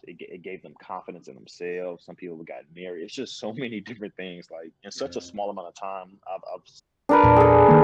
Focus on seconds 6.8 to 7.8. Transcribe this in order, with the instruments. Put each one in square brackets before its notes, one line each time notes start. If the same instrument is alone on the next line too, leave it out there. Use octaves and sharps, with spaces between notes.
[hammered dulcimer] D4 A#4 B4
[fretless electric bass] E2 A#2
[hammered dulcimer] G#4 A4
[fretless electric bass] D#3 A#3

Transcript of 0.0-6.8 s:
It, it, gave them confidence in themselves. Some people got married. It's just so many different things. Like in such yeah. a small amount of time, I've, I've